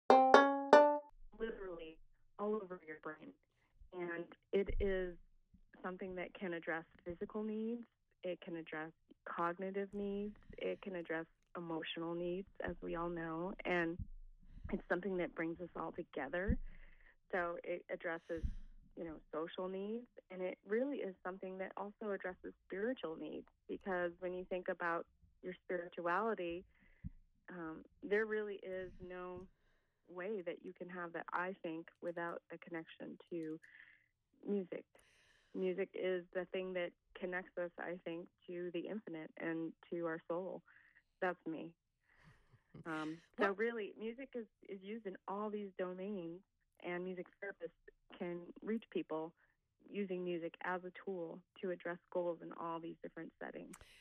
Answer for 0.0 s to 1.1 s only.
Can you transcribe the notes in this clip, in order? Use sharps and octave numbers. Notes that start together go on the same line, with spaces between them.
C4
C#4
D4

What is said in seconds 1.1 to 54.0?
literally all over your brain. And it is something that can address physical needs, it can address cognitive needs, it can address emotional needs, as we all know. And it's something that brings us all together. So it addresses you know, social needs, and it really is something that also addresses spiritual needs because when you think about your spirituality, um, there really is no way that you can have that, I think, without a connection to music. Music is the thing that connects us, I think, to the infinite and to our soul. That's me. Um, so, really, music is, is used in all these domains, and music therapists can reach people using music as a tool to address goals in all these different settings.